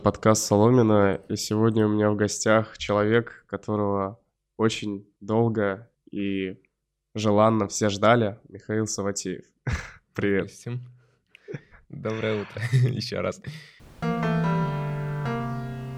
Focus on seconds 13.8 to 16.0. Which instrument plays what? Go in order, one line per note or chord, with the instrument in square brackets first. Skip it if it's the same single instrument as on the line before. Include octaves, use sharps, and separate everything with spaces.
[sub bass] E3 [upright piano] A#3
[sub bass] F3
[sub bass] E3 [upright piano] A3
[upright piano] G3
[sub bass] D3
[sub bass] C3 [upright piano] A#3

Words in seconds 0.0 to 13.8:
подкаст Соломина, и сегодня у меня в гостях человек, которого очень долго и желанно все ждали, Михаил Саватеев. Привет. Допустим. Доброе утро еще раз.